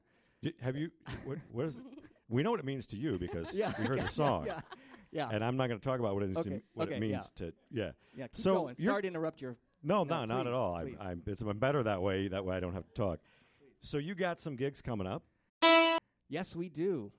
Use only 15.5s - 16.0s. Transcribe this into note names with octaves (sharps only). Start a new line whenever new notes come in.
E4